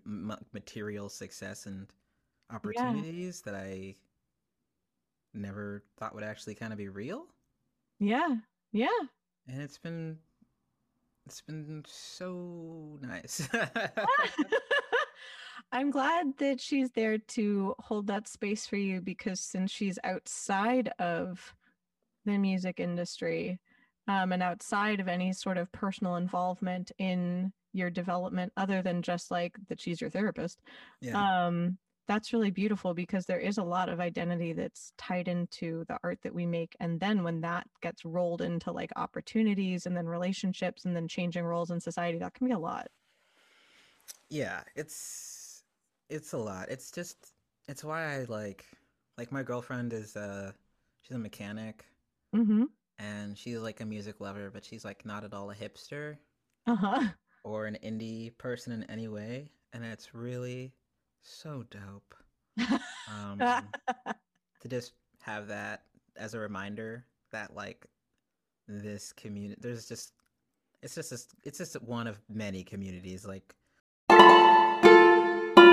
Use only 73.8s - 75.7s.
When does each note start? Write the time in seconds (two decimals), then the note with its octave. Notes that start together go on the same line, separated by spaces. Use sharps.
74.10 F4 A4 A5
74.19 B5
74.29 A5
74.83 F4 A4
75.57 F4 B5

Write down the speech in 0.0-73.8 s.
material success and opportunities that I never thought would actually kind of be real. Yeah. Yeah. and it's been it's been so nice. I'm glad that she's there to hold that space for you because since she's outside of the music industry um, and outside of any sort of personal involvement in your development, other than just like that she's your therapist, yeah. um that's really beautiful because there is a lot of identity that's tied into the art that we make and then when that gets rolled into like opportunities and then relationships and then changing roles in society that can be a lot. Yeah it's it's a lot. It's just it's why i like like my girlfriend is uh she's a mechanic mm-hmm. and she's like a music lover, but she's like not at all a hipster Uh huh. or an indie person in any way, and it's really so dope. Um, to just have that as a reminder that like this community, there's just it's just this, it's just one of many communities. Like